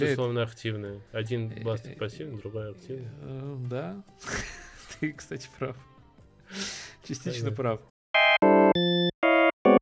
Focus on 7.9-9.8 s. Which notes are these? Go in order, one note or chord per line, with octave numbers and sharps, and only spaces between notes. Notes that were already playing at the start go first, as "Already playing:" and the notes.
D#5 E5 G5 G#5 C6
G3 D4 E4 A4 C5
F3 A6
E4 C#5 D#5 F5
G#3 B3 C4 F#4 C#5 D5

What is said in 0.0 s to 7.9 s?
Есть условно активные. Один э, бластер пассивный, другой активный. Э, да, ты, кстати, прав. Частично прав.